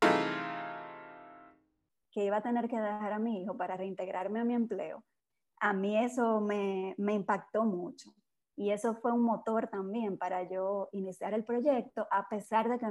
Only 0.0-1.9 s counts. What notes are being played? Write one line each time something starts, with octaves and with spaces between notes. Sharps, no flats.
C3 E3 A3 D#4 F4 G#4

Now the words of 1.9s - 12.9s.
que iba a tener que dejar a mi hijo para reintegrarme a mi empleo, a mí eso me impactó mucho. Y eso fue un motor también para yo iniciar el proyecto, a pesar de que